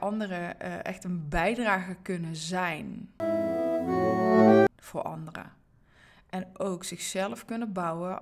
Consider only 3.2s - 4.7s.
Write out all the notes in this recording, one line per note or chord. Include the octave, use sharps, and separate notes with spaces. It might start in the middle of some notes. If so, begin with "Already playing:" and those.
Already playing: G#2 E4 E5
F2
B3
F2
F2
A2 F#4 F#5
F#3
A3
A2
F#5
G4 G5